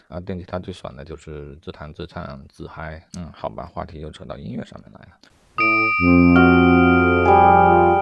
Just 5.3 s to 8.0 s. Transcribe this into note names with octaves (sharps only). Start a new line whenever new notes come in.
A2 D#6 D7
F2 C4
F#4 F6
G3 G#4
F4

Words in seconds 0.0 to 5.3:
啊，电吉他最爽的就是自弹自唱自嗨。嗯，好吧，话题又扯到音乐上面来了。